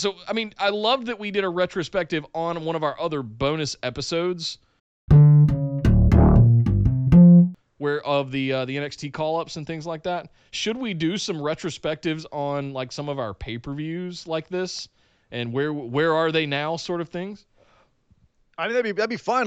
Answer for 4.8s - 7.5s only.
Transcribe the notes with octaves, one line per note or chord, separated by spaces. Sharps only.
D3
C#3
D1
D1
A#2
G1
C3
F3